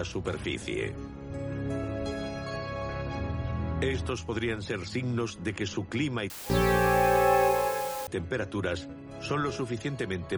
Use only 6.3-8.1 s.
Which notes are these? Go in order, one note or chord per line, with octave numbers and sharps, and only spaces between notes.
A#1 G4 A4 C5 C#5 G#5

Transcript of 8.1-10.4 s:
temperaturas son lo suficientemente